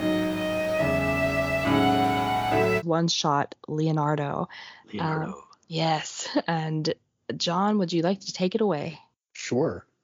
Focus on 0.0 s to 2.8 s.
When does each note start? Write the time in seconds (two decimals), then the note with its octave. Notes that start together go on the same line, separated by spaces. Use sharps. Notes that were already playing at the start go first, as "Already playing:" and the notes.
Already playing: A1 G#2 F#3 D#5
0.35 D#5
0.78 F#1 E2 C#3 G#3 E5
1.65 B1 A2 G#3 C#4 E4 F#5
2.08 F#5
2.51 A1 A2 F#3 A3 E5